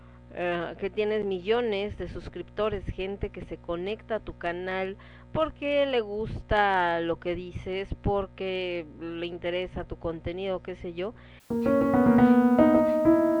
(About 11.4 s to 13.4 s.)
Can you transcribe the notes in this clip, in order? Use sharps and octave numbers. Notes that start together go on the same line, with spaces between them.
A#3
C#4
C#4
B3
A#3
B3
D#4
D#4
E4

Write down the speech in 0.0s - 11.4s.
Eh, que tienes millones de suscriptores, gente que se conecta a tu canal porque le gusta lo que dices, porque le interesa tu contenido, qué sé yo.